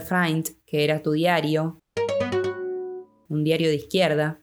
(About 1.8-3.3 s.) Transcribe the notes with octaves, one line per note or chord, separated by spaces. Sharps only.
A#4
C#5
B3
F#4
F#4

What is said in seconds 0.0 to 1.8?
Freund, que era tu diario,